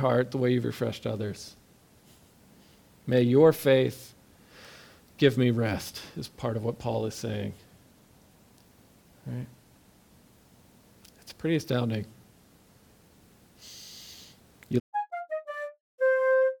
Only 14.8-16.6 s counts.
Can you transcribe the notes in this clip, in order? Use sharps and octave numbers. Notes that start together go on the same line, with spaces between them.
G#5
F5
D#5
D5
C5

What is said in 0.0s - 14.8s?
heart the way you've refreshed others. May your faith give me rest, is part of what Paul is saying. Right? It's pretty astounding. You